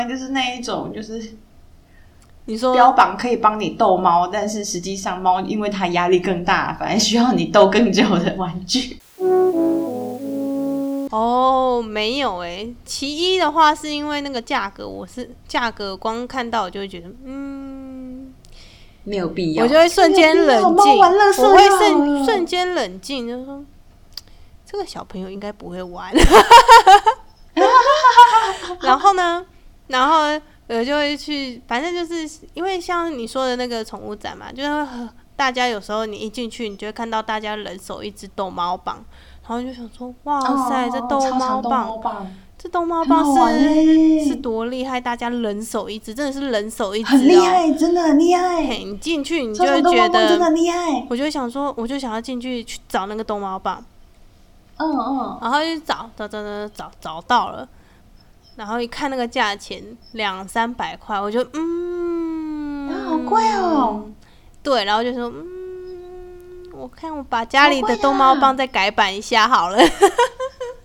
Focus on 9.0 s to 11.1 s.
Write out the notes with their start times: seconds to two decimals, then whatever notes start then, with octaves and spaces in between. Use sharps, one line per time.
9.20 B2 F#3 A3 D#4 F#4
9.53 D#2 D#3 G#3 C#4 E4
9.86 A2 G#3 B3
10.19 A2 E3 G#3 A3 C#4
10.52 D#2 D#3 A3